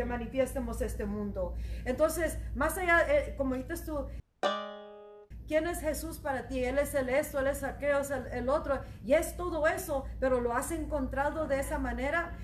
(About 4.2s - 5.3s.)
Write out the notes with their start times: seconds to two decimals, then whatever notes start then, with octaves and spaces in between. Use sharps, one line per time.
4.43 G#3 D5 G5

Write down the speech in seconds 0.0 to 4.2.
manifiestemos este mundo. Entonces, más allá, eh, como dices tú,